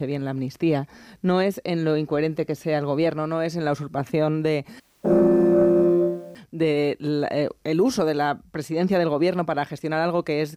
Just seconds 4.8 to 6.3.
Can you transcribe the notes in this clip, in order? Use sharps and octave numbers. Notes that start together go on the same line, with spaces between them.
F3 F#3 G#3 C4 D5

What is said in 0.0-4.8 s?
bien la amnistía, no es en lo incoherente que sea el gobierno, no es en la usurpación de,